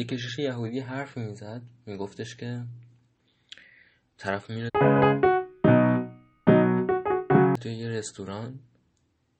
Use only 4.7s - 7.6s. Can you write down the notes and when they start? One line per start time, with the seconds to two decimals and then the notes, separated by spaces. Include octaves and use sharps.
4.75 G#4
4.81 C#3 G#3 B4
4.96 B4
5.02 G#4
5.23 F#4
5.64 B2 F#3 D#4
6.47 B2 F#3 D#4
6.89 F#4
7.05 G#4
7.10 F#4
7.30 C#3 F#3 F#4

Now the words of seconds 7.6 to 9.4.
توی یه رستوران